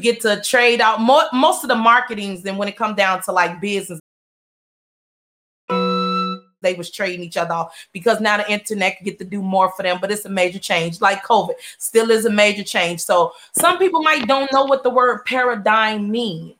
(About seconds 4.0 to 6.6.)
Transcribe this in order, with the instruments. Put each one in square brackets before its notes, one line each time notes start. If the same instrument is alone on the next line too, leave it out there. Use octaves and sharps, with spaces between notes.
[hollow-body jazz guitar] F#3 B4 [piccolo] E6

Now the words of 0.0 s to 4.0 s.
get to trade out more, most of the marketings and when it come down to like business